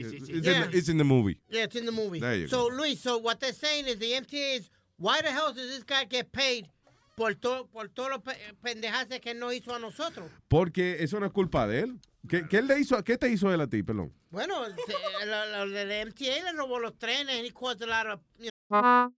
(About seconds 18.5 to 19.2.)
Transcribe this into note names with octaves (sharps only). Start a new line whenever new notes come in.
G#3
B3